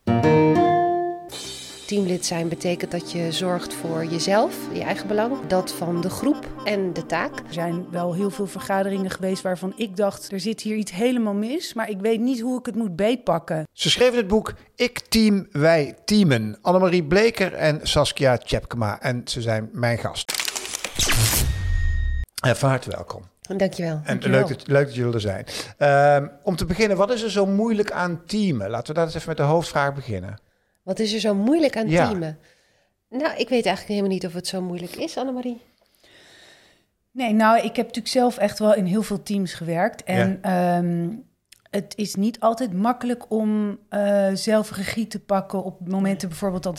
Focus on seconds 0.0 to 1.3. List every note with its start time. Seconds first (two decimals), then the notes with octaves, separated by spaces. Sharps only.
0.07 A#2
0.23 D#3
0.55 F4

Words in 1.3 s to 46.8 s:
Teamlid zijn betekent dat je zorgt voor jezelf, je eigen belang, dat van de groep en de taak. Er zijn wel heel veel vergaderingen geweest waarvan ik dacht, er zit hier iets helemaal mis, maar ik weet niet hoe ik het moet beetpakken. Ze schreven het boek Ik Team, Wij Teamen. Annemarie Bleker en Saskia Tjepkema. En ze zijn mijn gast. En van harte welkom. Dankjewel. En Dankjewel. leuk dat, leuk dat jullie er zijn. Ehm, om te beginnen, wat is er zo moeilijk aan teamen? Laten we daar eens even met de hoofdvraag beginnen. Wat is er zo moeilijk aan Ja. teamen? Nou, ik weet eigenlijk helemaal niet of het zo moeilijk is, Annemarie. Nee, nou, ik heb natuurlijk zelf echt wel in heel veel teams gewerkt. En ehm, het is niet altijd makkelijk om eh, zelf regie te pakken op momenten bijvoorbeeld dat